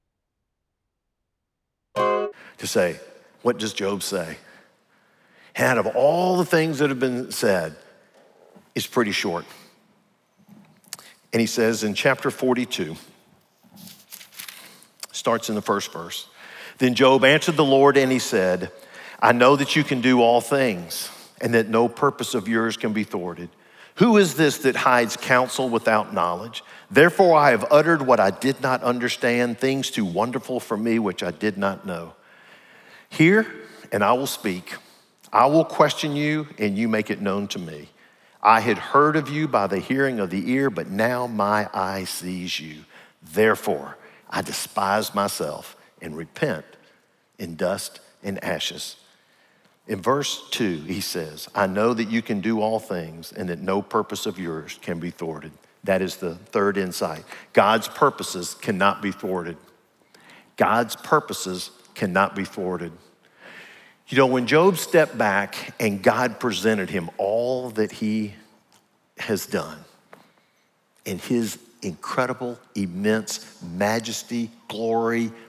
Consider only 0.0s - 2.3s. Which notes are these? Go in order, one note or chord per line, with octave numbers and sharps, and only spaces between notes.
G#3 F#4 C5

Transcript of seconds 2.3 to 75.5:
to say, What does Job say? And out of all the things that have been said, it's pretty short. And he says in chapter 42, starts in the first verse. Then Job answered the Lord and he said, I know that you can do all things and that no purpose of yours can be thwarted. Who is this that hides counsel without knowledge? Therefore, I have uttered what I did not understand, things too wonderful for me which I did not know. Hear, and I will speak. I will question you, and you make it known to me. I had heard of you by the hearing of the ear, but now my eye sees you. Therefore, I despise myself and repent in dust and ashes. In verse 2, he says, I know that you can do all things and that no purpose of yours can be thwarted. That is the third insight. God's purposes cannot be thwarted. God's purposes cannot be thwarted. You know, when Job stepped back and God presented him all that he has done in his incredible, immense majesty, glory,